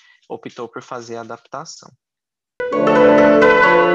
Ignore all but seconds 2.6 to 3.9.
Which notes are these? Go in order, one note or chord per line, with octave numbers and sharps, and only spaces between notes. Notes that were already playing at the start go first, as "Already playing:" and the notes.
Already playing: B4
D3 F3 A3 D4 C#5
A4
B4
A4
B4
F3 C#5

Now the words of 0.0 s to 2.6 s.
optou por fazer a adaptação.